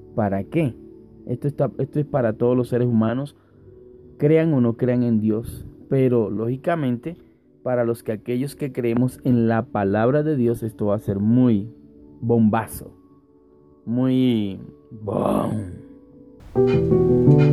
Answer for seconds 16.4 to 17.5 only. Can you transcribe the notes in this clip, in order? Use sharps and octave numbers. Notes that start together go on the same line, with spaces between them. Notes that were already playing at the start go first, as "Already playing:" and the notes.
B2 G4
E2
E2 F#4
B2
D3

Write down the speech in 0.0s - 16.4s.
¿Para qué? Esto, está, esto es para todos los seres humanos, crean o no crean en Dios. Pero lógicamente, para los que aquellos que creemos en la palabra de Dios, esto va a ser muy bombazo. Muy...